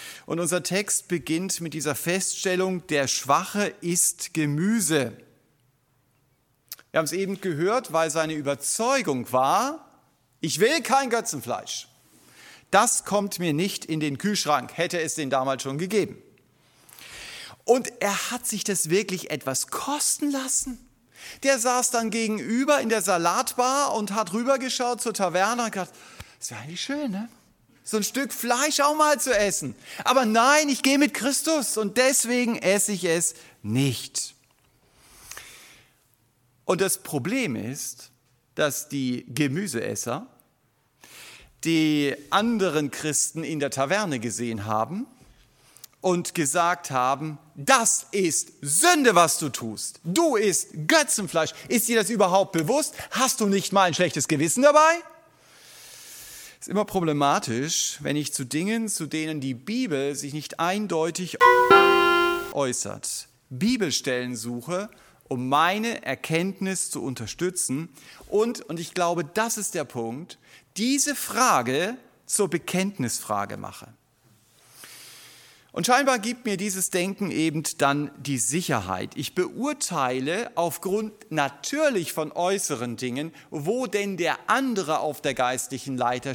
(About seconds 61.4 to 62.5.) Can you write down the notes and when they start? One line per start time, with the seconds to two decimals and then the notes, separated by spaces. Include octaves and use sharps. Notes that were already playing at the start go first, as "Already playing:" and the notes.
61.41 F#4 B4 B5 C6
61.71 F4 G4